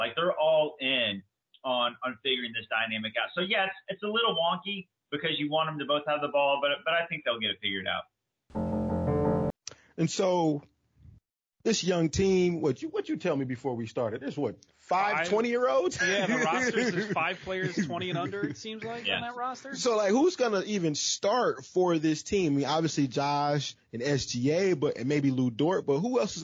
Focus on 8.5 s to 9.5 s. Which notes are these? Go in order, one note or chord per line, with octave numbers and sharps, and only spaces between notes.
F1
F1
F1
D3
F1